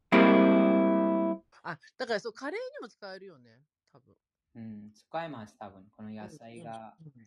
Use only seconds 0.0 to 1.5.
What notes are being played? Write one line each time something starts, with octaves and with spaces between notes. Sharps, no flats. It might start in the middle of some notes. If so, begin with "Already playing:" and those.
G3 G#3 A#3 C4 E4